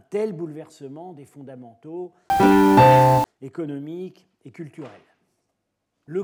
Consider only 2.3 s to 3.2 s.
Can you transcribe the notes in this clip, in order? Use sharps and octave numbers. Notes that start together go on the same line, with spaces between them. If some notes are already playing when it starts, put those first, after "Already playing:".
Already playing: G5
G3 D4
C3 A5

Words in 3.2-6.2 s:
économiques et culturels. Le